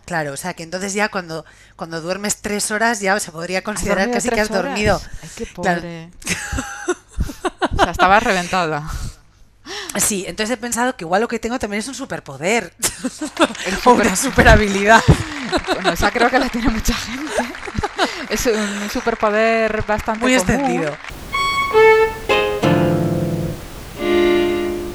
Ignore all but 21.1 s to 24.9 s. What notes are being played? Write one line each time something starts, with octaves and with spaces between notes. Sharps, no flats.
C#6
A4
G#4 C5 D5 D#5
G#2 D3 E3 F3
G#3 D4 F4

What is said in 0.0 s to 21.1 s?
Claro, o sea que entonces ya cuando, cuando duermes tres horas ya se podría ¿Has considerar casi que has dormido. Ay, qué Claro. pobre. O sea, estaba reventada. Sí, entonces he pensado que igual lo que tengo también es un superpoder. El o super- una superhabilidad. Bueno, esa creo que la tiene mucha gente. Es un superpoder bastante Muy común, extendido.